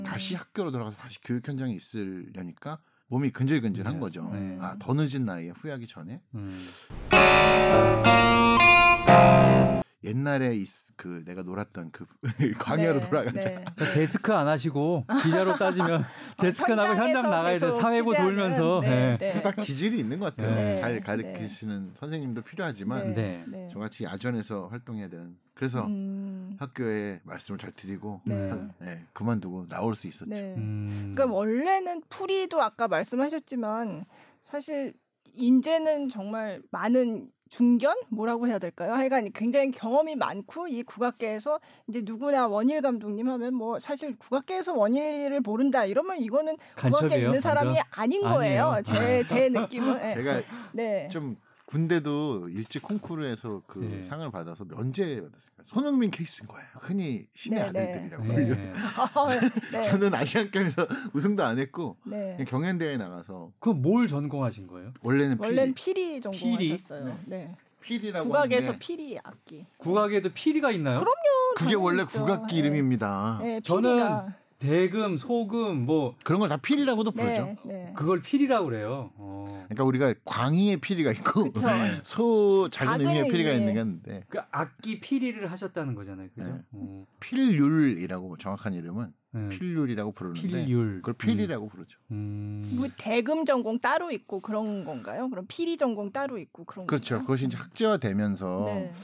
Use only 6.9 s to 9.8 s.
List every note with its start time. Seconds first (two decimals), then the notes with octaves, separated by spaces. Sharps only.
7.13 G#3 C#4 F#4 D5
7.70 A2 G3
8.06 A#3 F4
8.57 F5 C6
9.07 C2 C3 F3 G#3